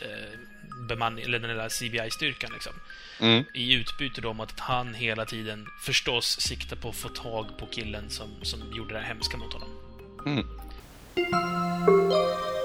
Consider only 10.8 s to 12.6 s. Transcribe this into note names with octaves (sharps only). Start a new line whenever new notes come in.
F4
F3 F5 E6
G4
C5 D#5 D6